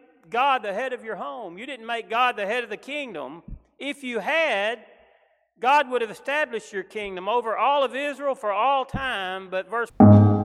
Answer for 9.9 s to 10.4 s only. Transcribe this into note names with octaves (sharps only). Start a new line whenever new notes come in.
G#2